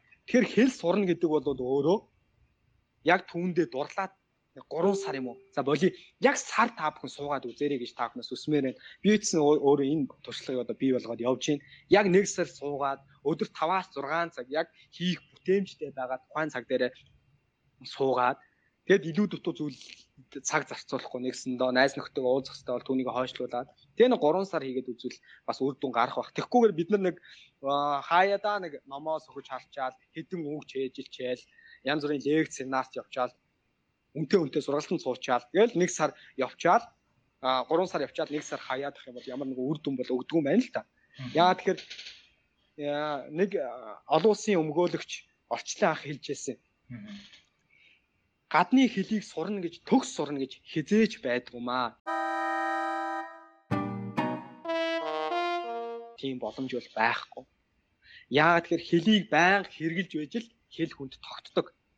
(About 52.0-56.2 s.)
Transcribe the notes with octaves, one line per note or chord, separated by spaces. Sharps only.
E4 D#5 G5
A#2 G3 D4
C2 F#3 B3 D#4 G#5 A#5
E4
D#3
F4
A#3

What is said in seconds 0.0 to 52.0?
Тэгэхээр хэл сурна гэдэг бол өөрөө яг түүндээ дурлаад 3 сар юм уу? За боли яг сар та бүхэн суугаад үзээрэй гэж та бүхнээс үсмээр байна. Би ч өөрөө энэ туршлагыг одоо бий болгоод явж байна. Яг 1 сар суугаад өдөр 5-аас 6 цаг яг хийх бүтээмжтэй байгаа тухайн цаг дээр суугаад тэгэд илүү дутуу зүйл цаг зарцуулахгүй нэгсэндөө найз нөхдөд уулзах хэрэгтэй бол түүнийг хойшлуулад тэгээ нэг 3 сар хийгээд үзвэл бас үр дүн гарах бах. Тэгэхгүйгээр бид нар нэг хаяада нэг номоо сөхөж харчаал хэдэн үг чэжилчээл янз бүрийн лекц семинарт явчаал үнтэй үнтэй сургалтанд суучаал тэгэл нэг сар явчаал а 3 сар явчаал нэг сар хаяадах юм бол ямар нэг үр дүн бол өгдөг юм байна л та. Яа тэгэхээр нэг олон улсын өмгөөлөгч орчлон ах хэлжсэн. Гадны хэлийг сурна гэж төгс сурна гэж хизээч байдгуумаа.